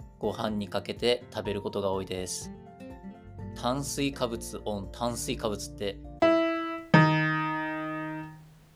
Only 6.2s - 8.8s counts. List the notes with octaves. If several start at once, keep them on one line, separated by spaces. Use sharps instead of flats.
E4
D#3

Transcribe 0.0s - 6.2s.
ご飯にかけて食べることが多いです。炭水化物オン炭水化物って